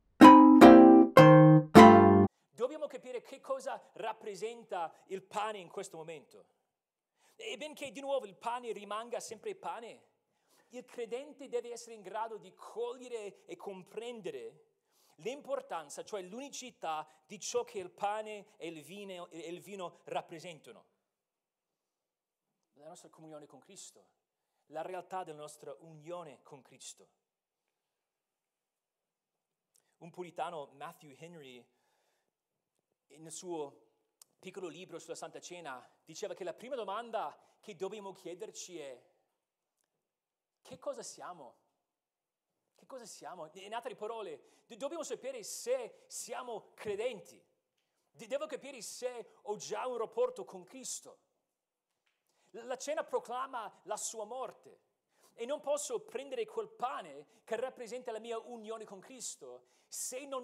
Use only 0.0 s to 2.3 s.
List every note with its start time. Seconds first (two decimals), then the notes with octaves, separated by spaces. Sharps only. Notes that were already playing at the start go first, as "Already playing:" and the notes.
0.21 C4 D#4 G#5 B5
0.61 A#3 C4 E4 G4 D5 G5
1.17 D#3 C5
1.75 G2 A3 F4 G4 A#4 B5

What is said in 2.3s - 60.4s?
Dobbiamo capire che cosa rappresenta il pane in questo momento. E benché di nuovo il pane rimanga sempre pane, il credente deve essere in grado di cogliere e comprendere l'importanza, cioè l'unicità di ciò che il pane e il vino, e il vino rappresentano. La nostra comunione con Cristo, la realtà della nostra unione con Cristo. Un puritano, Matthew Henry, nel suo piccolo libro sulla Santa Cena, diceva che la prima domanda che dobbiamo chiederci è che cosa siamo? Che cosa siamo? In altre parole, dobbiamo sapere se siamo credenti. Devo capire se ho già un rapporto con Cristo. La cena proclama la sua morte e non posso prendere quel pane che rappresenta la mia unione con Cristo se non